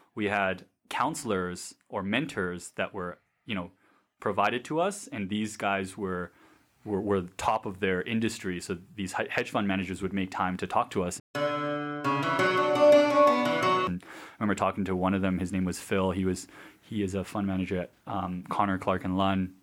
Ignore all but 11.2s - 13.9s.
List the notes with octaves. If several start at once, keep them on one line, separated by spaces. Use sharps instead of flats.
D3
C#3
E3
F#3
D4
D4
D4
C#4
B3
E3
F#3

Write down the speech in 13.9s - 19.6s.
And I remember talking to one of them. His name was Phil. He was he is a fund manager at um, Connor Clark and Lunn.